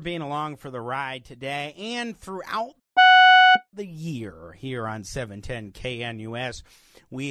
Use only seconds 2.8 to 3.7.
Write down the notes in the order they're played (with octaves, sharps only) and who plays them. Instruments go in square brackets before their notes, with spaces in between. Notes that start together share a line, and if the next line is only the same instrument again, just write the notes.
[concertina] F#5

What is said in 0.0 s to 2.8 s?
being along for the ride today and throughout